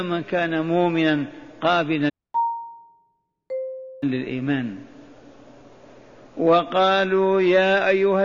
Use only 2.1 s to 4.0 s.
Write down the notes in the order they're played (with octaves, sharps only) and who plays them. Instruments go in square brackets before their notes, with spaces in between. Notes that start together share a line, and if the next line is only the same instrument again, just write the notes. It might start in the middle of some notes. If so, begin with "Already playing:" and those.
[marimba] A#5
C5